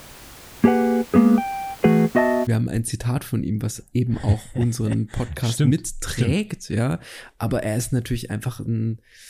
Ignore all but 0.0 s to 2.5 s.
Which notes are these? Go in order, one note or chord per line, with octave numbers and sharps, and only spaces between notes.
A#3 G4 G#4 B4 F#5
G#3 A#3 B3 G#4
G5
E3 A3 F#4 G#4 B4
B3 F#4 D#5 E5 A5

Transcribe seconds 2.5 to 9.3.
Wir haben ein Zitat von ihm, was eben auch unseren Podcast Stimmt, mitträgt, ja. Aber er ist natürlich einfach ein,